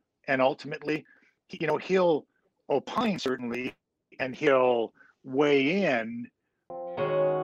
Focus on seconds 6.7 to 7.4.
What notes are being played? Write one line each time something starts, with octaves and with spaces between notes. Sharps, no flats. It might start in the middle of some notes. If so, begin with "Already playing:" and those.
Already playing: F3 C4
D#3 G#3 C#4 F#4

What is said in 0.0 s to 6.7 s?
And ultimately, he, you know, he'll opine certainly and he'll weigh in,